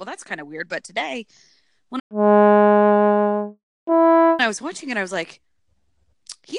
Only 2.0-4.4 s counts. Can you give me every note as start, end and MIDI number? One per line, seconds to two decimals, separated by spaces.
2.13 3.48 56
3.89 4.34 64